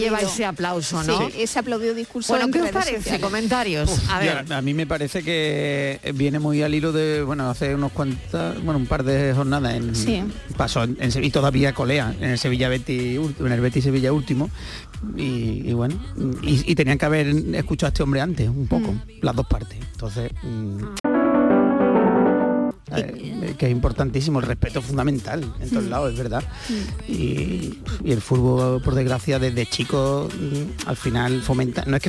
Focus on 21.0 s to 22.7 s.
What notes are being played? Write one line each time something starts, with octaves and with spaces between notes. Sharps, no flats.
B3 D4
C#4 E4
C#4 E4
B3 D4
G3 B3
C#4
G3 B3
F#3 A3
F#3 A3
G3 B3
B3 D4
B3 D4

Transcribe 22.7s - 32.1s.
eh, que es importantísimo, el respeto es fundamental en todos Mm. lados, es verdad. Y, y el fútbol, por desgracia, desde chico mm, al final fomenta, no es que